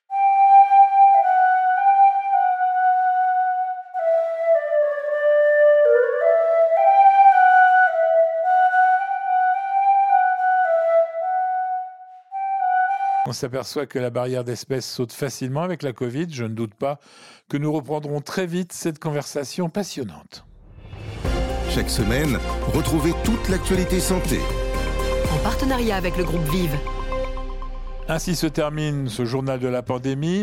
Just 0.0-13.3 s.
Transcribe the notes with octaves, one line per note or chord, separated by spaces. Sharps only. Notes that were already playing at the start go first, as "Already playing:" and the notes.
G5
E5
F#5
G5
F#5
F#5
E5
D5
C#5
D5
C#5
D5
A#4
B4
C#5
D5
E5
G5
F#5
E5
F#5
F#5
G5
F#5
G5
F#5
F#5
E5
F#5
G5
F#5
G5